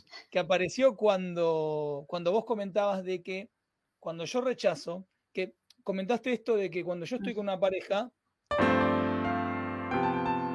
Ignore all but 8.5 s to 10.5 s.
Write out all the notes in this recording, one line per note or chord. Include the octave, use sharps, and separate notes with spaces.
D5
G2 F3 A3 C4 C5
C5
D5
F5
C3 F3 B3 G5
A5
G5
A5